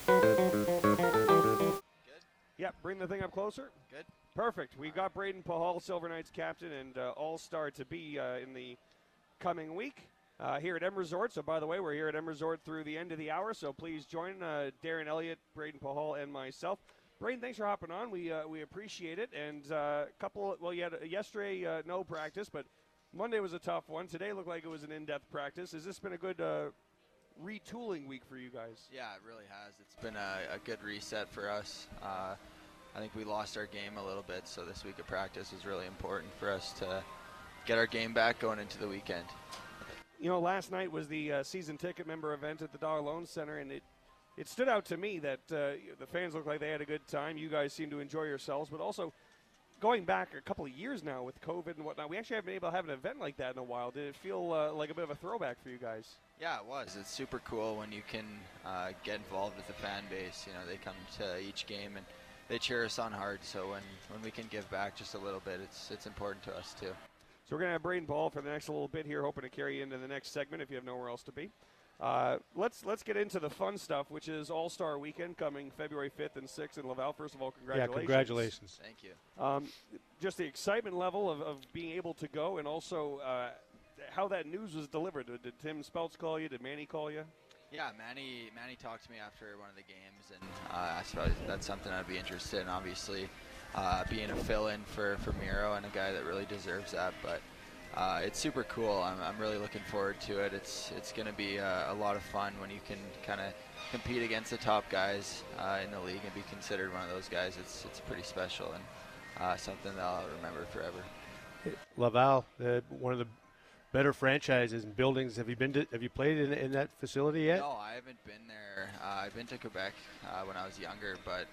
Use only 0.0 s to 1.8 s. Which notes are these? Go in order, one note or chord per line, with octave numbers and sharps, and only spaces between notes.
F#3 B4
A2 C5
F#3
G#2
F3
G#2 C#5
F3 A#4
A2 A4
E3 G3 G4
A2
E3 G3